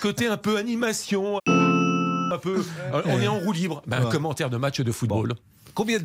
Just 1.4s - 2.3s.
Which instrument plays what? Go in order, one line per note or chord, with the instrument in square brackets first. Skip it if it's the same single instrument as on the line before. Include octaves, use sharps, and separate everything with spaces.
[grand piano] C#3 F3 A3 C4 [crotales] E6 E7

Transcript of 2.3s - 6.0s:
un peu, on est en roue libre, Ben, un commentaire de match de football. Combien de